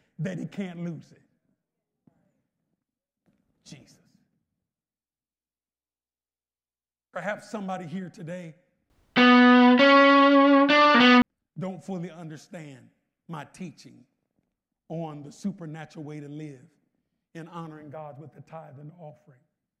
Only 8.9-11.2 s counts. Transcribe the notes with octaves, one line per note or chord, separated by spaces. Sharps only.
B3
C#4
D4
A#3
B3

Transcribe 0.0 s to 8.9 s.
that he can't lose it. Jesus. Perhaps somebody here today